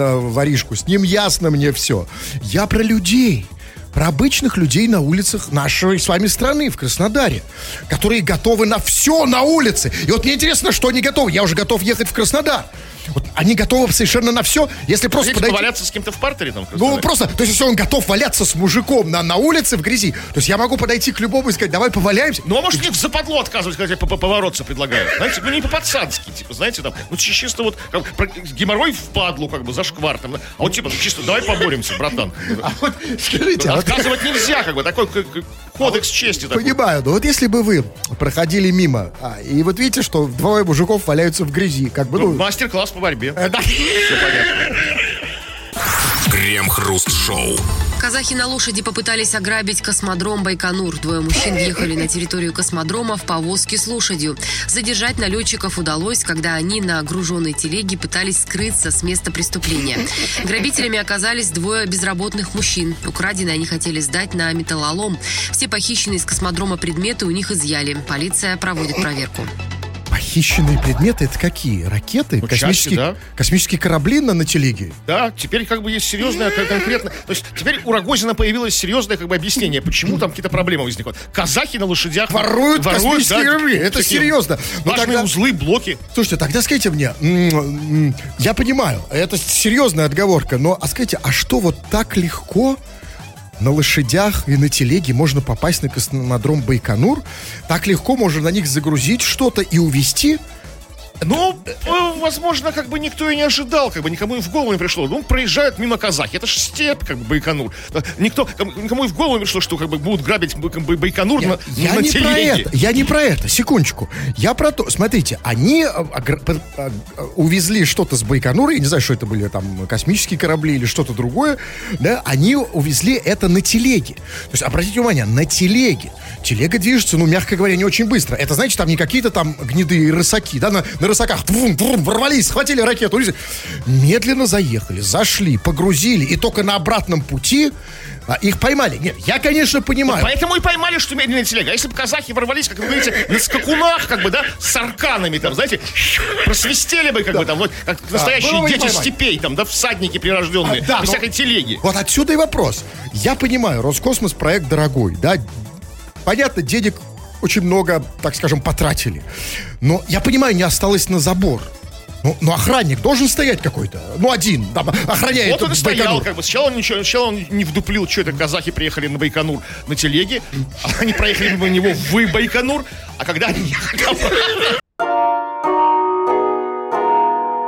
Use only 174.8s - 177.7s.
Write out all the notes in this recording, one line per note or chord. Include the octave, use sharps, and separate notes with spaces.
D4 F4 A#4 F5
D#4 F#4 D5
B3 D#4 G#4
G#3 B3 F4 A#4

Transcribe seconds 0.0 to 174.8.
воришку. С ним ясно мне все. Я про людей. Про обычных людей на улицах нашей с вами страны, в Краснодаре, которые готовы на все на улице. И вот мне интересно, что они готовы. Я уже готов ехать в Краснодар. Вот они готовы совершенно на все, если просто Хотите подойти... поваляться с кем-то в партере там? Ну, просто, то есть, если он готов валяться с мужиком на, на улице в грязи, то есть я могу подойти к любому и сказать, давай поваляемся. Ну, а может, мне в западло отказывать, когда тебе поворотца предлагают? Знаете, ну, не по-пацански, типа, знаете, там, ну, чи- чисто вот, как, про- геморрой в падлу, как бы, за шквартом. А вот, типа, ну, чисто, давай поборемся, братан. А вот скажите, а Отказывать нельзя, как бы, такой кодекс чести такой. Понимаю, но вот если бы вы проходили мимо, а, и вот видите, что двое мужиков валяются в грязи, как бы, Ну, ну... Мастер-класс по борьбе. э. Все понятно. Крем-хруст-шоу. Казахи на лошади попытались ограбить космодром Байконур. Двое мужчин въехали на территорию космодрома в повозке с лошадью. Задержать налетчиков удалось, когда они на груженной телеге пытались скрыться с места преступления. Грабителями оказались двое безработных мужчин. Украденные они хотели сдать на металлолом. Все похищенные из космодрома предметы у них изъяли. Полиция проводит проверку. Похищенные предметы, это какие? Ракеты? Ну, космические, да. космические корабли на, на телеге? Да, теперь как бы есть серьезное кон- конкретно. То есть теперь у Рогозина появилось серьезное как бы объяснение, почему там какие-то проблемы возникают. Казахи на лошадях Воруют космические корабли, это такие серьезно. Ну, Важные тогда- узлы, блоки. Слушайте, тогда скажите мне, я понимаю, это серьезная отговорка, но а скажите, а что вот так легко на лошадях и на телеге можно попасть на космодром Байконур? Так легко можно на них загрузить что-то и увезти? Ну, э, возможно, как бы никто и не ожидал, как бы никому и в голову не пришло. Ну, проезжают мимо казахи, это же степь, как бы Байконур. Э, Никто, кому- никому и в голову не пришло, что как бы будут грабить как бы, Байконур на, Я на не про телеге. это, я не про это, секундочку. Я про то, смотрите, они а, а, увезли что-то с Байконура, я не знаю, что это были, там, космические корабли или что-то другое, да, они увезли это на телеге. То есть, обратите внимание, на телеге. Телега движется, ну, мягко говоря, не очень быстро. Это, значит, там не какие-то там гнедые рысаки, да, на, на рысаках твум, твум, ворвались, схватили ракету, медленно заехали, зашли, погрузили, и только на обратном пути а, их поймали. Нет, я, конечно, понимаю. Поэтому и поймали, что медленная телега. А если бы казахи ворвались, как вы говорите, на скакунах, как бы, да, с арканами, там, знаете, просвистели бы, как бы, там, вот, как настоящие не дети степей, там, да, всадники прирожденные, А, да, без но- всякой телеги. Вот отсюда и вопрос. Я понимаю, Роскосмос проект дорогой, да. Понятно, денег очень много, так скажем, потратили. Но я понимаю, не осталось на забор. Ну, ну, охранник должен стоять какой-то. Ну, один, там, охраняет Вот он и стоял, Байконур. как бы. Сначала он, ничего, сначала он не вдуплил, что это казахи приехали на Байконур на телеге, а они проехали мимо него в Байконур, а когда они ехали...